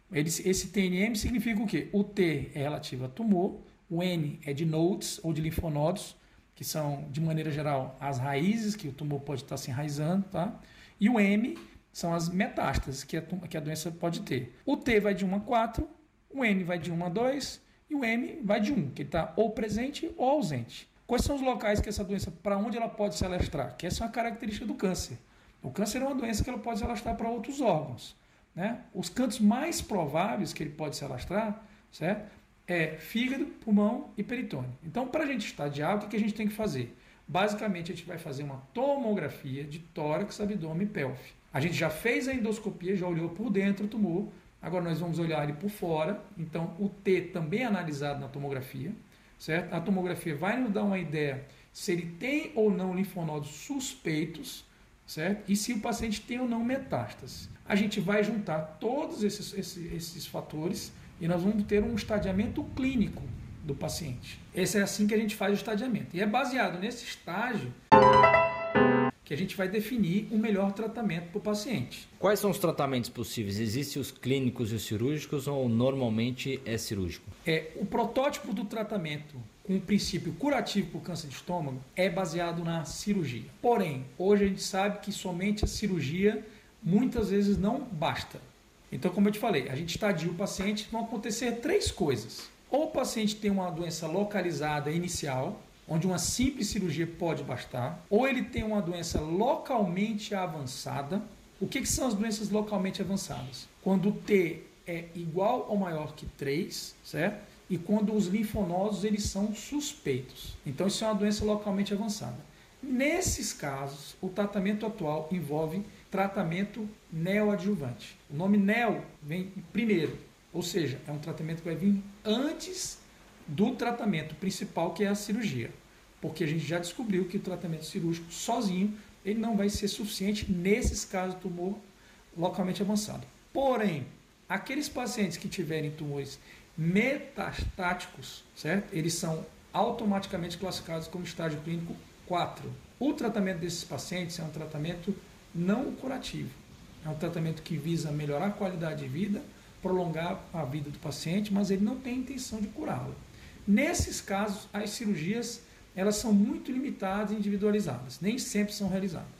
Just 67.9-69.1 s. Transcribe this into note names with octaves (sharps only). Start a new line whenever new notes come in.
C3 G#3 C4 A5
B5
B5
E5
E5
C3 G#3 B3